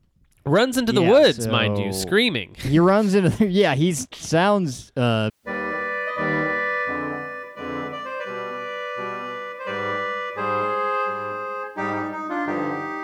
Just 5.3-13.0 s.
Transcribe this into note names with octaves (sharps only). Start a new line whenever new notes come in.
D#2 D#3 G3 B4 D5
D#5
D#2 D#3 G3 B4 D5
F2 D3 G#3
F2 D3 G#3 B4 D5
D5
C5
B4 D5
B2 G3
B2 G3
C5
G#2 G3 B4 D5
G#2 G3 G#4 C5
G#2 G3
G#2 G3 D#4 G4
D#4
D#4
D4 F4
G2 D3 F3 D#4 G4